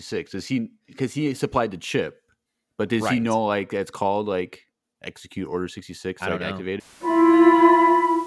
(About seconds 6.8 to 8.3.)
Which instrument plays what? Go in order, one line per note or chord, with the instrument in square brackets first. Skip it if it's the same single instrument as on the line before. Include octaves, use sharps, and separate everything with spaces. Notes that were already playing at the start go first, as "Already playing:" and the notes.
[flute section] E4 B5 [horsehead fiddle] F4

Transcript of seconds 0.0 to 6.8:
six. Does he? Because he supplied the chip. But does he know like it's called like execute Order sixty six I don't know. activate